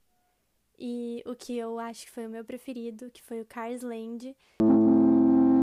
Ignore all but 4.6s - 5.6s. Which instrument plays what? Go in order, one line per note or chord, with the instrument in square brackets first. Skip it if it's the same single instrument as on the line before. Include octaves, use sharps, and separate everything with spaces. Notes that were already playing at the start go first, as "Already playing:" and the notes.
Already playing: [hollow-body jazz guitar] A2
[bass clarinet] C4
C4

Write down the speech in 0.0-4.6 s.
E o que eu acho que foi o meu preferido, que foi o Cars Land,